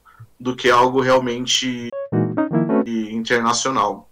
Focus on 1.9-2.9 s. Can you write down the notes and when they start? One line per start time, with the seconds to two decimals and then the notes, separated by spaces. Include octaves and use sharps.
1.93 C#5
2.12 A#2 E3 G#3 A#3 D#4 F#4
2.37 C#4 D#4
2.51 D#3 F3 A#3 E4
2.69 A3 C4 C#4 F#4 B4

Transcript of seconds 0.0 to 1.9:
do que algo realmente